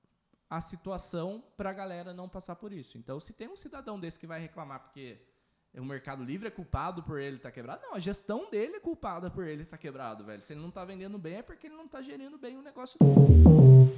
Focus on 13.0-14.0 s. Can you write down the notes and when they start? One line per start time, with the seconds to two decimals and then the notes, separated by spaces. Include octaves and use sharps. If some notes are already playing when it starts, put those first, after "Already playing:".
13.01 C#3
13.17 C#3
13.29 D#2
13.46 D#3
13.59 C3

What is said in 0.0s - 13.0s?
a situação para a galera não passar por isso. Então, se tem um cidadão desse que vai reclamar porque o Mercado Livre é culpado por ele estar tá quebrado. Não, a gestão dele é culpada por ele estar tá quebrado, velho. Se ele não está vendendo bem, é porque ele não está gerindo bem o negócio